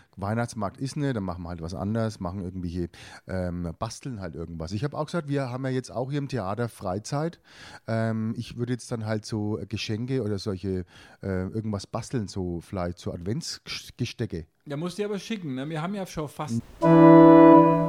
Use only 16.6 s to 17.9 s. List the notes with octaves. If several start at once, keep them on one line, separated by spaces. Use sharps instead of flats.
E3 D4 E4 B4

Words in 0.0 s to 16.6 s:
Weihnachtsmarkt ist nicht, dann machen wir halt was anderes, machen irgendwelche, ähm, basteln halt irgendwas. Ich habe auch gesagt, wir haben ja jetzt auch hier im Theater Freizeit. Ähm, ich würde jetzt dann halt so Geschenke oder solche äh, irgendwas basteln, so vielleicht so Adventsgestecke. Ja, musst du aber schicken, ne? Wir haben ja schon fast...